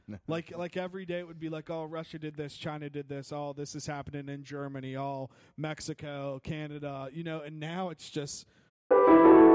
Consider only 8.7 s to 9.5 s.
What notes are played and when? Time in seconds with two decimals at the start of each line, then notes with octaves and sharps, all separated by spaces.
8.91 G4 B4
9.07 E4 G4
9.24 F#4 A4